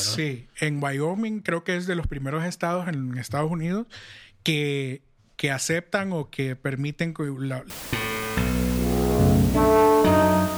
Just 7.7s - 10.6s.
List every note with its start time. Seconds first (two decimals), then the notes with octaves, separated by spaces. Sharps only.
7.93 A2
8.37 B1
8.76 C#2
9.19 F#2 C#3 A3
9.55 A3 D4
10.04 F#2 F#3 D#4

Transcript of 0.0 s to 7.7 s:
Sí, en Wyoming creo que es de los primeros estados en Estados Unidos que, que aceptan o que permiten la,